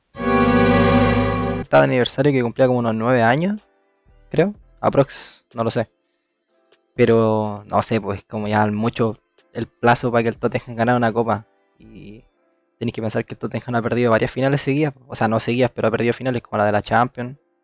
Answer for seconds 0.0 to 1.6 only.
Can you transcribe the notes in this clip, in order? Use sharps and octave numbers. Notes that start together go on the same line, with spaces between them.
G#1 F3 A#3 B3 G4 C#5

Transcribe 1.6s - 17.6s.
estaba de aniversario que cumplía como unos 9 años. Creo. Aprox, no lo sé. Pero no sé, pues como ya mucho el plazo para que el Tottenham ganara una copa. Y tenéis que pensar que el Tottenham ha perdido varias finales seguidas. O sea, no seguidas, pero ha perdido finales como la de la Champions,